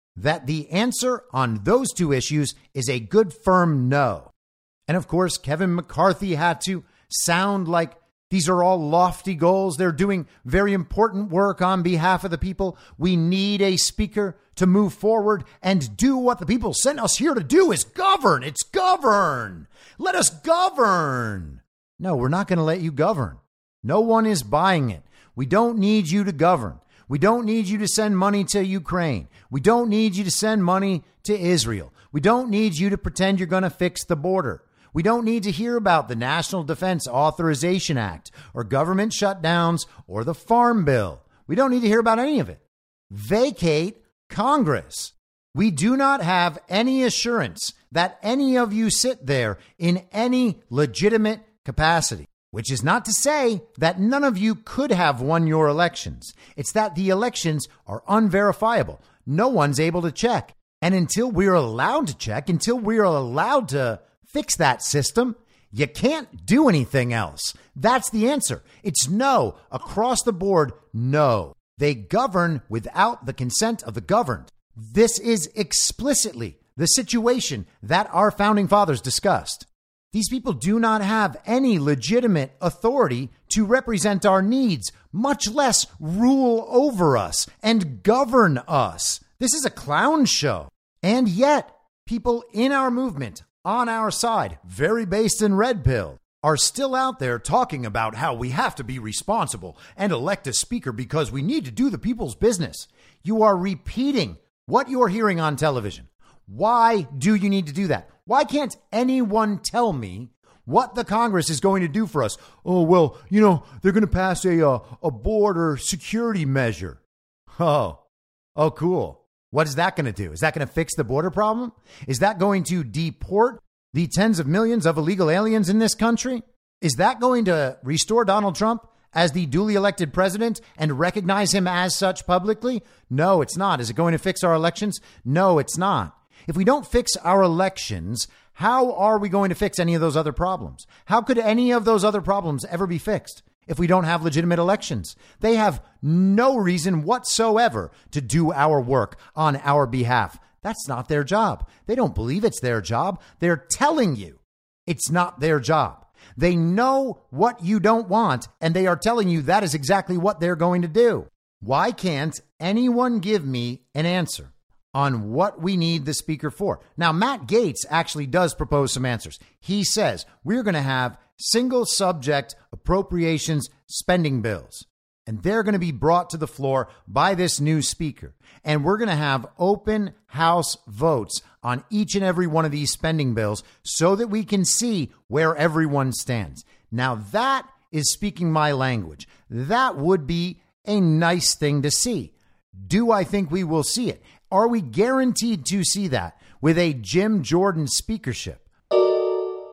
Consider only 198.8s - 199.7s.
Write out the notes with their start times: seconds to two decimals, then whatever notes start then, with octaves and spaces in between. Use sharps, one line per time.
198.91 F#4 A4 A#4 D5 D#5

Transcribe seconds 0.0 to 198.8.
that the answer on those two issues is a good firm no. And of course, Kevin McCarthy had to sound like these are all lofty goals. They're doing very important work on behalf of the people. We need a speaker to move forward and do what the people sent us here to do is govern. It's govern. Let us govern. No, we're not going to let you govern. No one is buying it. We don't need you to govern. We don't need you to send money to Ukraine. We don't need you to send money to Israel. We don't need you to pretend you're going to fix the border. We don't need to hear about the National Defense Authorization Act or government shutdowns or the Farm Bill. We don't need to hear about any of it. Vacate Congress. We do not have any assurance that any of you sit there in any legitimate capacity. Which is not to say that none of you could have won your elections. It's that the elections are unverifiable. No one's able to check. And until we're allowed to check, until we're allowed to fix that system, you can't do anything else. That's the answer. It's no. Across the board, no. They govern without the consent of the governed. This is explicitly the situation that our founding fathers discussed. These people do not have any legitimate authority to represent our needs, much less rule over us and govern us. This is a clown show. And yet, people in our movement, on our side, very based in red pill, are still out there talking about how we have to be responsible and elect a speaker because we need to do the people's business. You are repeating what you're hearing on television. Why do you need to do that? Why can't anyone tell me what the Congress is going to do for us? Oh, well, you know, they're going to pass a, uh, a border security measure. Oh, oh, cool. What is that going to do? Is that going to fix the border problem? Is that going to deport the tens of millions of illegal aliens in this country? Is that going to restore Donald Trump as the duly elected president and recognize him as such publicly? No, it's not. Is it going to fix our elections? No, it's not. If we don't fix our elections, how are we going to fix any of those other problems? How could any of those other problems ever be fixed if we don't have legitimate elections? They have no reason whatsoever to do our work on our behalf. That's not their job. They don't believe it's their job. They're telling you it's not their job. They know what you don't want, and they are telling you that is exactly what they're going to do. Why can't anyone give me an answer? On what we need the speaker for. Now, Matt Gaetz actually does propose some answers. He says we're going to have single subject appropriations spending bills, and they're going to be brought to the floor by this new speaker. And we're going to have open house votes on each and every one of these spending bills so that we can see where everyone stands. Now, that is speaking my language. That would be a nice thing to see. Do I think we will see it? Are we guaranteed to see that with a Jim Jordan speakership?